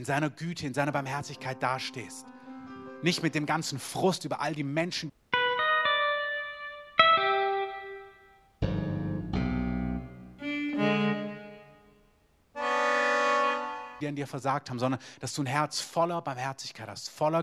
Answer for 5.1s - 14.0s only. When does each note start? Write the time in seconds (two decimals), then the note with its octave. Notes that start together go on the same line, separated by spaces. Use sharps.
5.34 B4
5.59 D#5
5.85 D5
6.99 E5
7.17 G4
8.62 G1 G#2 F3
9.33 B1 C3
10.41 D4
10.76 D3 G#3
12.57 B3 C#4 D4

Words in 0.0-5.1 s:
seiner Güte, in seiner Barmherzigkeit dastehst. Nicht mit dem ganzen Frust über all die Menschen,